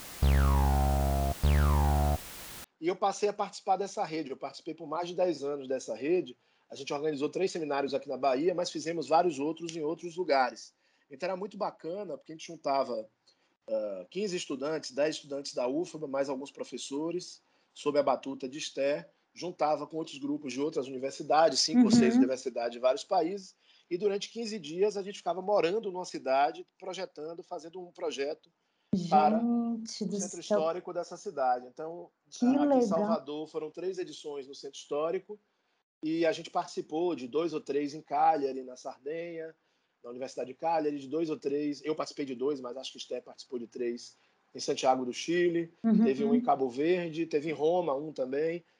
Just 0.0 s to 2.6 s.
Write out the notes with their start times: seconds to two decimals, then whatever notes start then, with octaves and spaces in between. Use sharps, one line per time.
0.22 C#2
1.44 D2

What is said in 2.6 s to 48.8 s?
e eu passei a participar dessa rede. Eu participei por mais de 10 anos dessa rede, a gente organizou três seminários aqui na Bahia, mas fizemos vários outros em outros lugares. Então era muito bacana, porque a gente juntava uh, 15 estudantes, 10 estudantes da UFBA, mais alguns professores, sob a batuta de Esther, juntava com outros grupos de outras universidades, cinco uhum. ou seis universidades de vários países, e durante 15 dias a gente ficava morando numa cidade, projetando, fazendo um projeto gente para o centro histórico dessa cidade. Então, que aqui legal. em Salvador foram três edições no centro histórico, e a gente participou de dois ou três em Cagliari, na Sardenha, na Universidade de Cagliari, de dois ou três. Eu participei de dois, mas acho que o Sté participou de três em Santiago do Chile. Uhum. Teve um em Cabo Verde, teve em Roma um também.